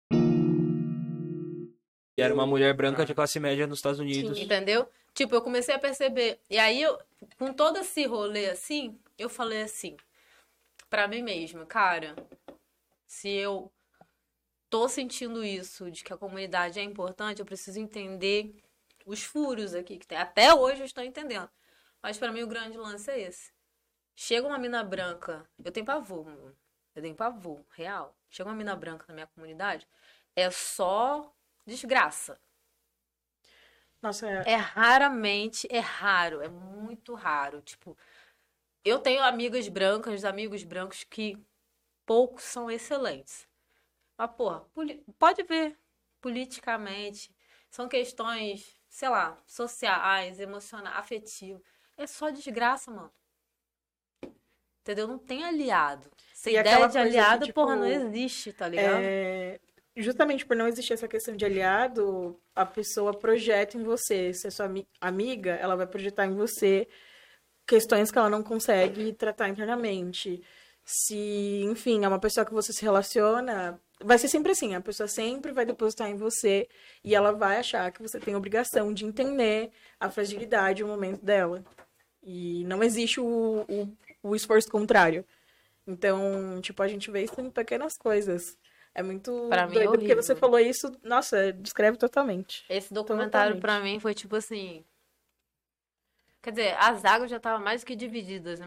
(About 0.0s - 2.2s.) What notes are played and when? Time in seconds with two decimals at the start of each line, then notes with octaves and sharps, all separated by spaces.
0.11 D3 E3 F3 A#3 D#4 F4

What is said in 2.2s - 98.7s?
E era uma mulher branca de classe média nos Estados Unidos. Entendeu? Tipo, eu comecei a perceber. E aí, eu, com todo esse rolê assim, eu falei assim, pra mim mesma, cara, se eu tô sentindo isso, de que a comunidade é importante, eu preciso entender os furos aqui que tem. Até hoje eu estou entendendo. Mas pra mim o grande lance é esse. Chega uma mina branca, eu tenho pavor, mano. Eu tenho pavor, real. Chega uma mina branca na minha comunidade, é só desgraça. Nossa, é. É raramente, é raro, é muito raro. Tipo, eu tenho amigas brancas, amigos brancos que poucos são excelentes. Mas, porra, pode ver, politicamente, são questões, sei lá, sociais, emocionais, afetivas. É só desgraça, mano. Entendeu? Não tem aliado. Essa E ideia de aliado, tipo, porra, não existe, tá ligado? É, justamente por não existir essa questão de aliado, a pessoa projeta em você. Se é sua ami- amiga, ela vai projetar em você questões que ela não consegue tratar internamente. Se, enfim, é uma pessoa que você se relaciona, vai ser sempre assim, a pessoa sempre vai depositar em você e ela vai achar que você tem obrigação de entender a fragilidade, o momento dela. E não existe o, o, o esforço contrário. Então, tipo, a gente vê isso em pequenas coisas. É muito Pra mim é porque você falou isso, nossa, descreve totalmente. Esse documentário Totalmente. pra mim foi tipo assim. Quer dizer, as águas já estavam mais que divididas, né?